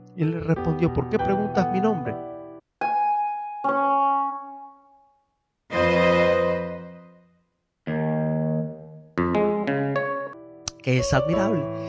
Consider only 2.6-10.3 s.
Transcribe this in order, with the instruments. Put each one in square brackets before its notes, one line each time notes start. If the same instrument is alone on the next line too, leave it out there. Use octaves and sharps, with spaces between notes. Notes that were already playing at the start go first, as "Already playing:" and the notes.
[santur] G#5
C#4 C#5
[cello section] F2 B4 C5 D#5
[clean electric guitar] D#2
[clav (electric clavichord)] F2
G#3
C#3
C#5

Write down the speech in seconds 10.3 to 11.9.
Que es admirable.